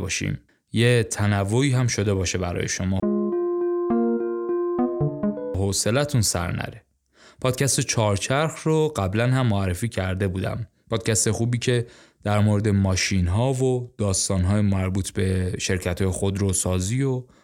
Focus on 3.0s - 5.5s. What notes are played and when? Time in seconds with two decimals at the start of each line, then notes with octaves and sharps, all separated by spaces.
3.02 G#3 F4
3.32 F4
3.61 F4
3.90 A#3 A#4
4.20 F4
4.49 F4
4.78 B3 D#5
5.01 D3
5.08 D4
5.23 G#3
5.37 B4